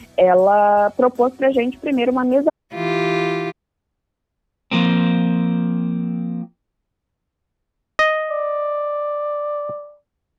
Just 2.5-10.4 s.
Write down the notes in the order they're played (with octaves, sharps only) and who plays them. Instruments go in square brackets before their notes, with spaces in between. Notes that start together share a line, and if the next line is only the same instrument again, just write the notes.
[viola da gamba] E3 F4 G4
[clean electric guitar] F3 A#3 C4
[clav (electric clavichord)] D#5
[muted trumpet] D5